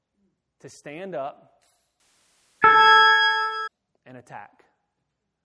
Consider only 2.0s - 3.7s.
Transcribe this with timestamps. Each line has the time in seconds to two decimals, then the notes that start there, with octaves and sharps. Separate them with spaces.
2.64 A4 G#6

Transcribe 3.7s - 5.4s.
and attack.